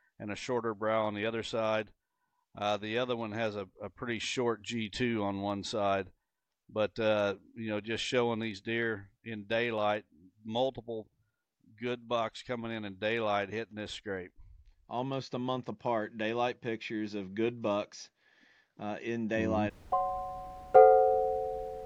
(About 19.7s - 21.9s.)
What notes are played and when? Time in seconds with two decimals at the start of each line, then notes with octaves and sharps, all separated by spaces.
19.92 C#5 F#5 C6
20.74 A4 C5 F#5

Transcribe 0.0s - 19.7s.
and a shorter brow on the other side. Uh, the other one has a, a pretty short G2 on one side. But uh, you know, just showing these deer in daylight, multiple good bucks coming in in daylight hitting this scrape. Almost a month apart, daylight pictures of good bucks uh, in daylight.